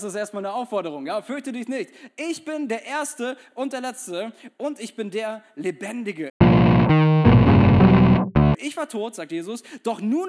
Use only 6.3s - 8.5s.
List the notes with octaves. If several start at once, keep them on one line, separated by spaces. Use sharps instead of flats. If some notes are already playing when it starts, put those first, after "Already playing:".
C2 A#2 F3
D#3
A#1 G#2 B2 A#3
F1 G2 A#2 C#3
E1 B2 F#3 G3
D2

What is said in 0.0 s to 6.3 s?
ist erstmal eine Aufforderung. Ja, fürchte dich nicht. Ich bin der Erste und der Letzte und ich bin der Lebendige.